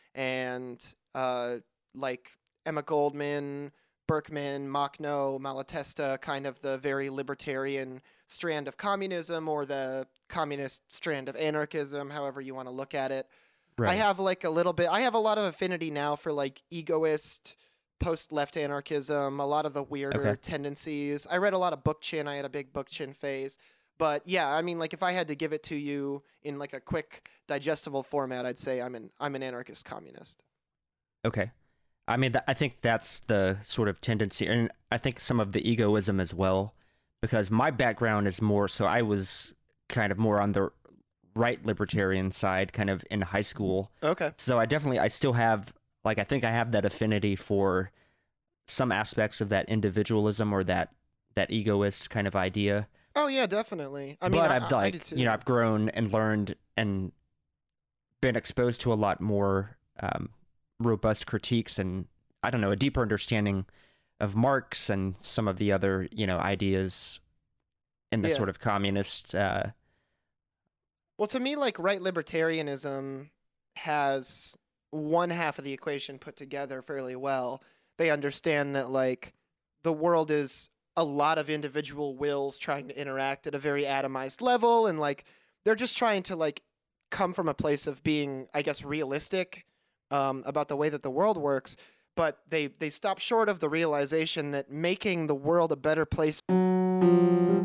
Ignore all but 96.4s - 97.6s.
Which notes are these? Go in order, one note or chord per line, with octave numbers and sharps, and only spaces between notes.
F#3
F3
G3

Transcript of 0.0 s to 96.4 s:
and uh, like Emma Goldman, Berkman, Machno, Malatesta, kind of the very libertarian strand of communism or the communist strand of anarchism, however you want to look at it. I have like a little bit. I have a lot of affinity now for like egoist, post-left anarchism. A lot of the weirder Okay. tendencies. I read a lot of Bookchin. I had a big Bookchin phase. But yeah, I mean, like if I had to give it to you in like a quick, digestible format, I'd say I'm an I'm an anarchist communist. Okay. I mean, th- I think that's the sort of tendency, and I think some of the egoism as well, because my background is more so I was kind of more on the right libertarian side, kind of in high school. Okay. So I definitely, I still have, like, I think I have that affinity for some aspects of that individualism or that that egoist kind of idea. Oh yeah, definitely. I mean, but I, I've I- I do like, you know, I've grown and learned and been exposed to a lot more um, robust critiques and I don't know a deeper understanding of Marx and some of the other you know ideas in the Yeah. sort of communist. Uh, Well, to me, like right libertarianism has one half of the equation put together fairly well. They understand that like the world is a lot of individual wills trying to interact at a very atomized level, and like they're just trying to like come from a place of being, I guess, realistic um, about the way that the world works. but they they stop short of the realization that making the world a better place